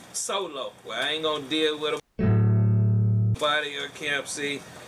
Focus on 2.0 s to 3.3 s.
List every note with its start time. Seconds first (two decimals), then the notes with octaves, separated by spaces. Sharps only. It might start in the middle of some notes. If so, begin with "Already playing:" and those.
2.19 A2 F#3 A3